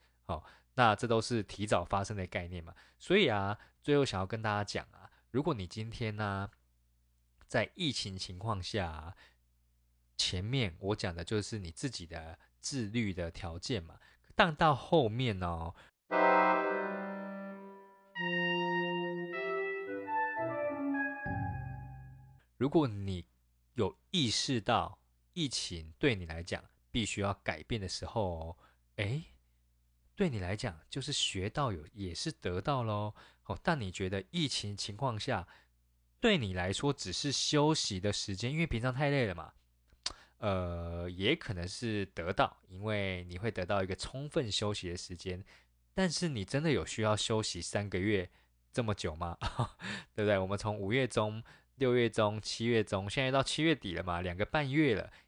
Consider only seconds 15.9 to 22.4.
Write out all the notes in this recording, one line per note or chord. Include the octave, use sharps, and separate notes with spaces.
F#3 D#4 G4 B4 C5 E5
G3
F3 A#5
G4 E5
G2 B4
A5
F#2 B2 E4 E5
D5
C#4
G#5
B1 F2 G#2 C3 G5 G#5